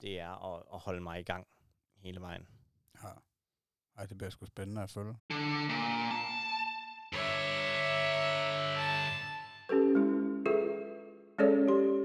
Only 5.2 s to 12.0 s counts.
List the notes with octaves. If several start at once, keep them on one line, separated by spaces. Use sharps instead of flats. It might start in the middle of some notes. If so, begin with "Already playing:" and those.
D3
A#2
A5
G2 D3 C#5 E5
A5
C#4 G4 A4 B4
G#3 E4
F4 G#4 A4 B4 E5
G#3 C#4 G#4 A4 C#5 D5
G4 C6